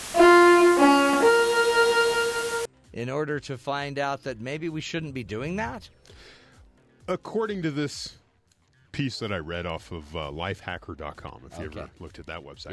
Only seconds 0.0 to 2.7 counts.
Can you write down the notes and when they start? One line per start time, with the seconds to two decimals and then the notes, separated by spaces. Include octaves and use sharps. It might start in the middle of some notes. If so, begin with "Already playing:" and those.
0.16 F4
0.78 C#4
1.23 A#4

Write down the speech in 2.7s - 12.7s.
in order to find out that maybe we shouldn't be doing that. According to this piece that I read off of uh, lifehacker.com, if you ever looked at that website.